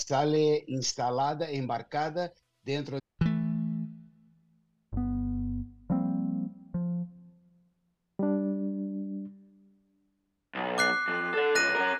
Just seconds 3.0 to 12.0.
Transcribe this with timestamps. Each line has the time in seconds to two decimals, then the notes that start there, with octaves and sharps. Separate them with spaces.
3.21 E3 A3
4.93 G1 B3
5.90 F3 G3 A#3 C4
6.74 F3
8.19 G3 D4
10.55 B1
10.78 D6 F#6 C7
11.07 F2
11.34 A4 D5
11.55 C#2 F#6 A#6 D#7
11.75 C#4 A#4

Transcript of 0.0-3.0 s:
sale instalada, embarcada dentro